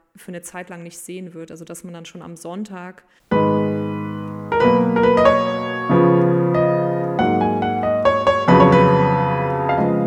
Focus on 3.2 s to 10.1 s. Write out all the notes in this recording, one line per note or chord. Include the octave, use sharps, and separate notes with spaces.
G#2 D#3 G#3 B3 B4
A#4
B2 F#3 A#3 B4
A#4
B4
D#5
C#5
C#3 F3 B3
D#5
G#2 F#3 A#3 F#5
G#5
F#5
D#5
C#5
C#5
F2 C#3 F#3 B3 B4
C#5
B4
F5
C#3 F3 G#3 B3 D#5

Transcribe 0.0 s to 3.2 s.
für eine Zeit lang nicht sehen wird. Also dass man dann schon am Sonntag